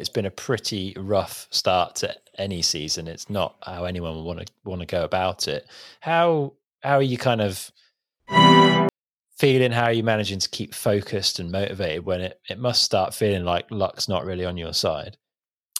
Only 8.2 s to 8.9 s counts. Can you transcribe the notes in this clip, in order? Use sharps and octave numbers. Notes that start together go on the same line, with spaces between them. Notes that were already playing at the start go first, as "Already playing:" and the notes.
C3 E3 G3 B3 B5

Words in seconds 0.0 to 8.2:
it's been a pretty rough start to any season. It's not how anyone would want to want to go about it. How how are you kind of